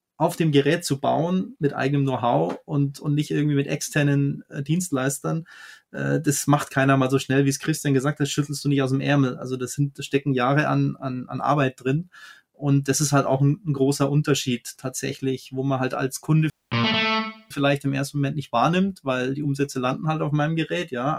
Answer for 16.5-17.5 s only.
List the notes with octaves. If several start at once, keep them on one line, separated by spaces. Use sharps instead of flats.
A#2
A3
A3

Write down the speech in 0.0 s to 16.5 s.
auf dem Gerät zu bauen mit eigenem Know-how und, und nicht irgendwie mit externen äh, Dienstleistern. Äh, das macht keiner mal so schnell, wie es Christian gesagt hat, schüttelst du nicht aus dem Ärmel. Also das sind, das stecken Jahre an, an, an Arbeit drin. Und das ist halt auch ein, ein, großer Unterschied tatsächlich, wo man halt als Kunde